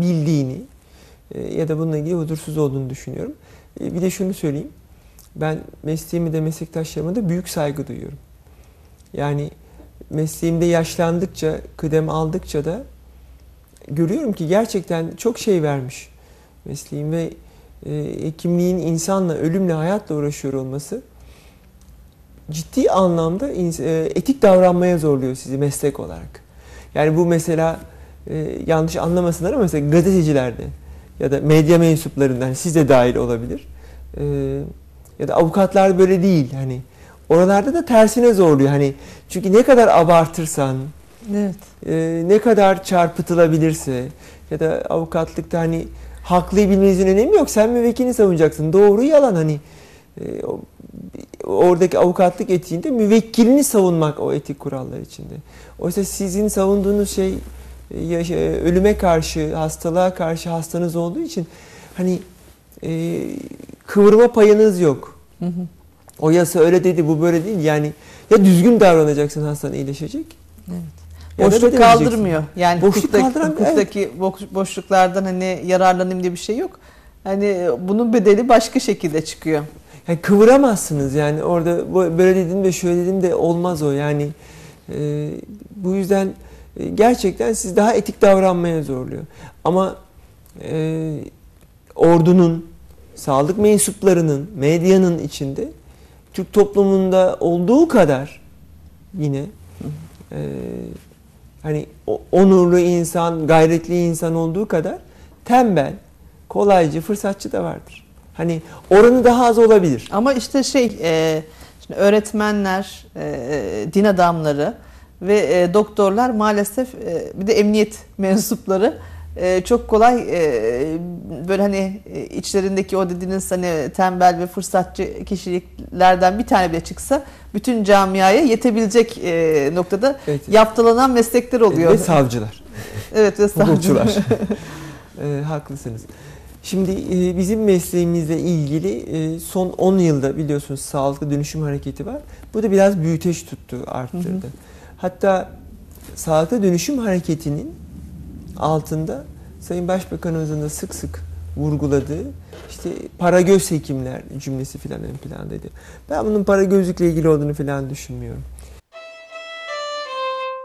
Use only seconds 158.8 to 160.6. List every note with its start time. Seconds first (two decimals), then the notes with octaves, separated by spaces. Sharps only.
158.93 E5
159.31 E5
159.68 D5
160.07 C5